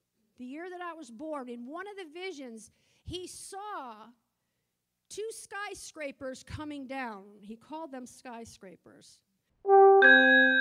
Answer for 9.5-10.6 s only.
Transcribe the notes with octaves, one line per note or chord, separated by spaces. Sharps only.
G4
C4 G6 G#6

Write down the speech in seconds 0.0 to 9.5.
the year that I was born, in one of the visions, he saw two skyscrapers coming down. He called them skyscrapers.